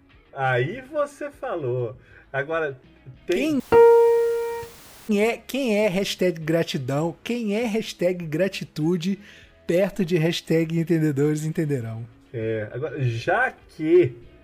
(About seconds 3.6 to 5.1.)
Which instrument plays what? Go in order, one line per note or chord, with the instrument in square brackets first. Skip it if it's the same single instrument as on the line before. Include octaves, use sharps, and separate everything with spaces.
[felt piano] A#4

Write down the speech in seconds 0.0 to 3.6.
Aí você falou. Agora, tem...